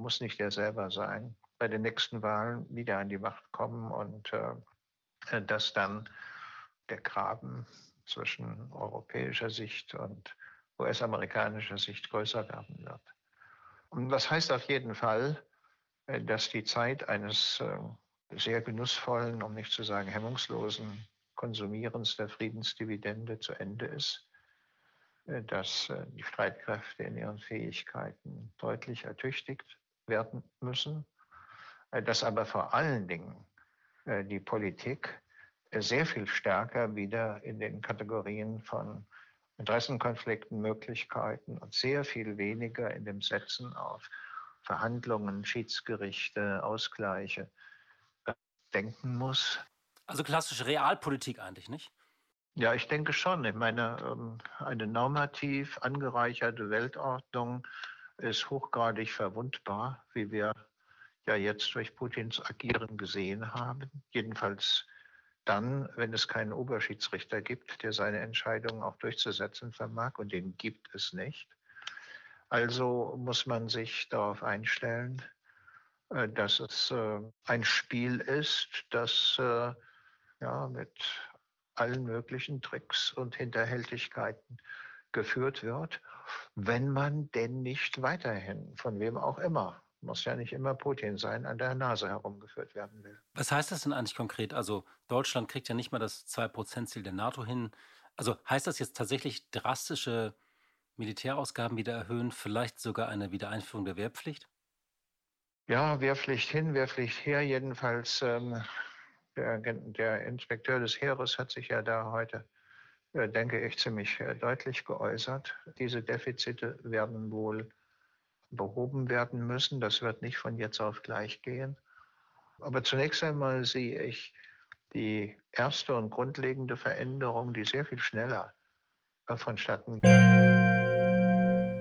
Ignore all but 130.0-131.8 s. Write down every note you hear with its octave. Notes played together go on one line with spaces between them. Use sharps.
A#2 F#3 C5 F5 G6 D7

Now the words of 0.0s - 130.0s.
muss nicht er selber sein, bei den nächsten Wahlen wieder an die Macht kommen und äh, dass dann der Graben zwischen europäischer Sicht und US-amerikanischer Sicht größer werden wird. Und das heißt auf jeden Fall, äh, dass die Zeit eines äh, sehr genussvollen, um nicht zu sagen hemmungslosen Konsumierens der Friedensdividende zu Ende ist, dass die Streitkräfte in ihren Fähigkeiten deutlich ertüchtigt werden müssen, dass aber vor allen Dingen die Politik sehr viel stärker wieder in den Kategorien von Interessenkonflikten, Möglichkeiten und sehr viel weniger in dem Setzen auf Verhandlungen, Schiedsgerichte, Ausgleiche äh, denken muss. Also klassische Realpolitik eigentlich, nicht? Ja, ich denke schon. Ich meine, ähm, eine normativ angereicherte Weltordnung ist hochgradig verwundbar, wie wir ja jetzt durch Putins Agieren gesehen haben. Jedenfalls dann, wenn es keinen Oberschiedsrichter gibt, der seine Entscheidungen auch durchzusetzen vermag, und den gibt es nicht. Also muss man sich darauf einstellen, äh, dass es äh, ein Spiel ist, das äh, ja, mit allen möglichen Tricks und Hinterhältigkeiten geführt wird, wenn man denn nicht weiterhin, von wem auch immer, muss ja nicht immer Putin sein, an der Nase herumgeführt werden will. Was heißt das denn eigentlich konkret? Also Deutschland kriegt ja nicht mal das 2-Prozent-Ziel der NATO hin. Also heißt das jetzt tatsächlich drastische Militärausgaben wieder erhöhen, vielleicht sogar eine Wiedereinführung der Wehrpflicht? Ja, Wehrpflicht hin, Wehrpflicht her. Jedenfalls ähm, der, der, Inspekteur des Heeres hat sich ja da heute, äh, denke ich, ziemlich äh, deutlich geäußert. Diese Defizite werden wohl behoben werden müssen. Das wird nicht von jetzt auf gleich gehen. Aber zunächst einmal sehe ich die erste und grundlegende Veränderung, die sehr viel schneller vonstatten